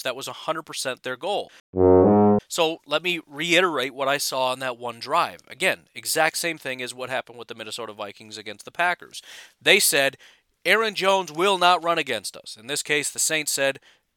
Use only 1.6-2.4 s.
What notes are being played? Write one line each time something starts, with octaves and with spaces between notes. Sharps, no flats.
F#2
G#2